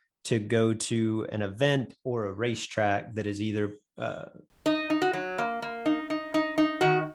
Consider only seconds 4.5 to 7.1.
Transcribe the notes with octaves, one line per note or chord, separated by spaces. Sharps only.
D#4 D#5
D#4
F#4
F#3
A#3
A#3
D#4
D#4
D#4
D#4
D#3 F#4